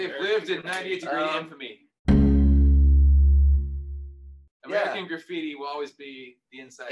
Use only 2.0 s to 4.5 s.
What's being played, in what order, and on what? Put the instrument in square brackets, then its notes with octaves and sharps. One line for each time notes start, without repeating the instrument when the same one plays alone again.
[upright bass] C#2 F4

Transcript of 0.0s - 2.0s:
They've lived in 98 degree Um, infamy.